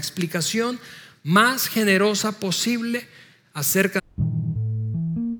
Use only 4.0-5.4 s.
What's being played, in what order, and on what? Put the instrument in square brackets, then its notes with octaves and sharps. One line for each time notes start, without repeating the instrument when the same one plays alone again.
[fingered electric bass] G2 A#2 D#3 E3
A2
E3
A#3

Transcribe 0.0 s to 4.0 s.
explicación más generosa posible acerca